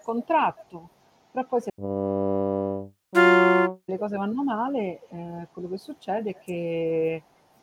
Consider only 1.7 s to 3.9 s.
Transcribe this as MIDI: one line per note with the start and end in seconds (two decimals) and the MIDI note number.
1.80 2.84 43
3.15 3.69 54
3.15 3.65 65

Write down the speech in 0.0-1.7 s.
contratto però poi se